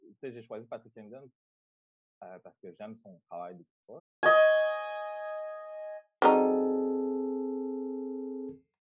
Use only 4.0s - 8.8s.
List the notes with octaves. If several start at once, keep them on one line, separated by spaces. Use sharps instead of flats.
D#5 G#5
F#3 G3 C4 D#4 G#4 A4